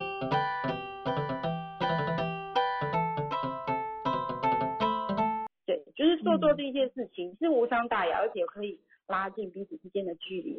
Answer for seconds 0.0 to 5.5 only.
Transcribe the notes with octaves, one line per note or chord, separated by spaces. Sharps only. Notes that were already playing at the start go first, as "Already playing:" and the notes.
Already playing: F3 G4
C3
D3 B4 D5 G5
C3
B2 G4
C3 B4 D5 G5
D3
C3
E3 G4
F3 B4 D5 G5
E3
D3
E3
E3 G4
B4 D5 G5
D3
E3 A4
D3
C5 E5 B5
C3
C3 A4
C3 C5 E5 B5
B2
B2
C3 A4
B2
C3
A3 C5 E5 B5
G3
A3 A4